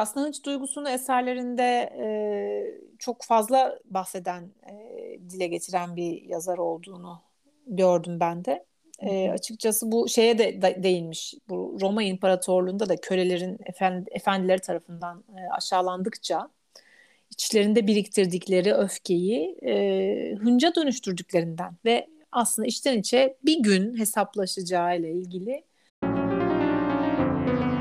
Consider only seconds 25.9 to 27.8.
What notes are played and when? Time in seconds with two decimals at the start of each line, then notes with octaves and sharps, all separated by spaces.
26.02 A#1 A2 F#3 C#4
26.16 C#4
26.31 G4
26.40 F4
26.50 D#4
26.61 D4
26.90 C#4
27.03 D#4
27.18 G1 F2 D3 C4
27.47 B3
27.61 B3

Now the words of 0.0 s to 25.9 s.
Aslında hınç duygusunu eserlerinde e, çok fazla bahseden, e, dile getiren bir yazar olduğunu gördüm ben de. E, açıkçası bu şeye de değinmiş. Bu Roma İmparatorluğu'nda da kölelerin efendi, efendileri tarafından e, aşağılandıkça içlerinde biriktirdikleri öfkeyi e, hınca dönüştürdüklerinden ve aslında içten içe bir gün hesaplaşacağı ile ilgili